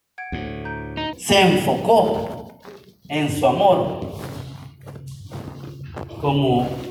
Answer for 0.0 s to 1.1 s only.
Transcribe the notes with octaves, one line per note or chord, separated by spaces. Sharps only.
F#5 G#6 D7
D2 A2
A#5 G6 D7
D#4 A#5